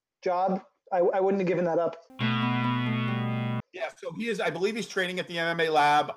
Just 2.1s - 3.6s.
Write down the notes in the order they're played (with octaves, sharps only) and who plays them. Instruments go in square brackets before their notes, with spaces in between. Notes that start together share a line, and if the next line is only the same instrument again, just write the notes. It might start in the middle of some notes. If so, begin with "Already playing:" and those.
Already playing: [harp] C4
[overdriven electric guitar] B2 [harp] A3
[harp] B3
B3
A3
G3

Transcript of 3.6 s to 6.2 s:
Yeah, so he is. I believe he's training at the MMA Lab.